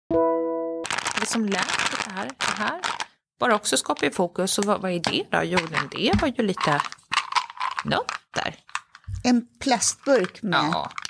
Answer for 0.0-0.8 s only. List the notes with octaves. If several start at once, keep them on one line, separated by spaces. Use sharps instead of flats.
E4 B4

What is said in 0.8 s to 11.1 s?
Det som lät det här. Det här. Bara också skapar ju fokus. Och vad, vad är det då? Jo, det var ju lite nötter. En plastburk med Ja,